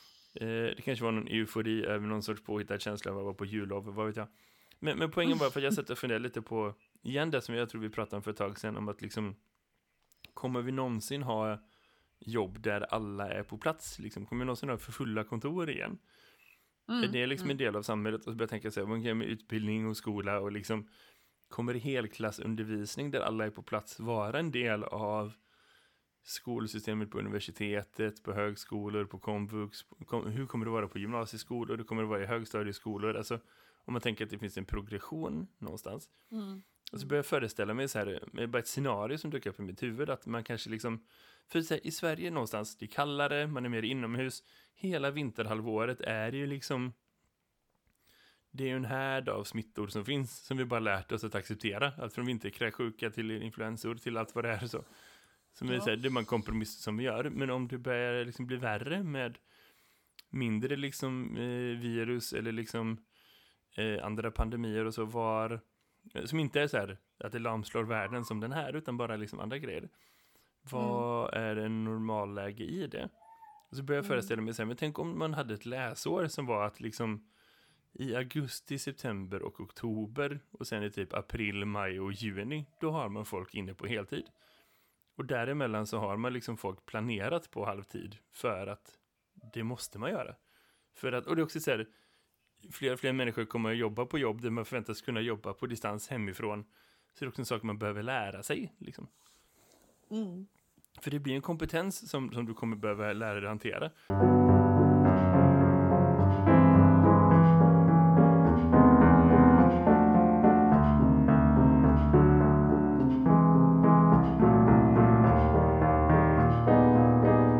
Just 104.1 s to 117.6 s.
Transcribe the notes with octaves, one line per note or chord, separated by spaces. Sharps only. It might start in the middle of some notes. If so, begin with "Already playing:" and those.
Already playing: G2
D3 F#3 B3
G2
D3 F#3 B3
F#2
C#3 F3
F#2
C#3 F3
G2
E3 G#3 C4 E4
G2
E3 G#3 C4 E4
E3
G3 A#3 C#4
E3
G3 A#3 C#4
E2
C3 D#3 G#3 B3
E2
C3 D#3 G#3 B3
F3
A3 D4 F#4
F3
A3 D4 F#4
D2
C3 D#3
D2
C3 D#3
D2
D3 F#3
D2
D3 F#3
C3
E3 G#3
C3
E3 G#3
C2
A#2 F#3 A3
C2
A#2 F#3 A3
D#2
D#3 G3
D#2
D#3 G3
A#2
G3 B3 D#4 G#4
A#2
G3 B3 D#4 G#4